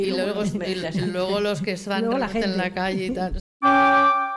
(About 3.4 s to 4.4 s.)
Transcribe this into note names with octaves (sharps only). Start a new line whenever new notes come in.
C#4 G5 D6